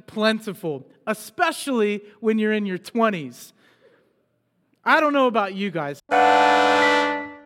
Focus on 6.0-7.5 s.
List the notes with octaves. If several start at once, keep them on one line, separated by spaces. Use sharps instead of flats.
G#2 A3 D4 B4 F5 F#5
B6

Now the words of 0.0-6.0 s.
plentiful, especially when you're in your 20s. I don't know about you guys,